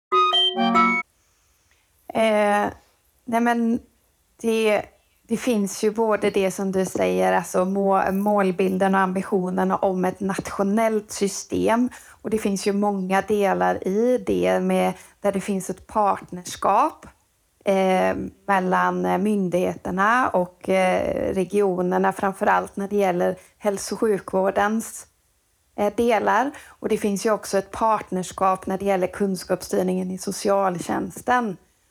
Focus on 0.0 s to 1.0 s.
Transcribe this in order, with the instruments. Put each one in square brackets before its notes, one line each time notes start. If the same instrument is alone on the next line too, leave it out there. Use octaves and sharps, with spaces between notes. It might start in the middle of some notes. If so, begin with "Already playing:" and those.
[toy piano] F#4 [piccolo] D#6
[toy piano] F5 [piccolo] G7
[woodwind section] F#3 A#3 [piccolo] G5
[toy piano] F4 F5 E6 [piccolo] C#7